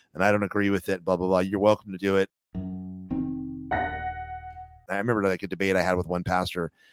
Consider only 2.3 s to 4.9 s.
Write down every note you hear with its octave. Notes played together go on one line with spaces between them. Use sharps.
F#2
F1 D#3 C4
D#1 F#5 A#6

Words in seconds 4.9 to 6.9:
And i remember like a debate i had with one pastor